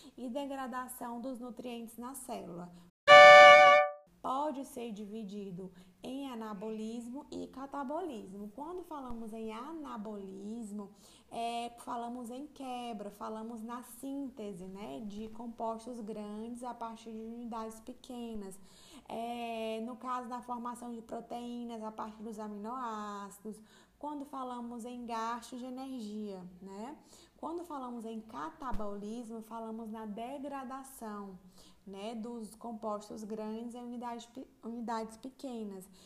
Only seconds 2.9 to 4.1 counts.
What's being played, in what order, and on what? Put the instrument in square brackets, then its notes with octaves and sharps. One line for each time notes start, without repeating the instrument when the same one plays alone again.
[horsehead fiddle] D5 F#5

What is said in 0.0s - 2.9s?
e degradação dos nutrientes na célula,